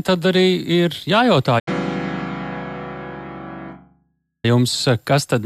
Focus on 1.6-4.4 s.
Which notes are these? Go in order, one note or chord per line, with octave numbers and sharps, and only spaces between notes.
C#2 E3 F#3 G3 B3 C#4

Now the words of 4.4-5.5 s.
jums, kas tad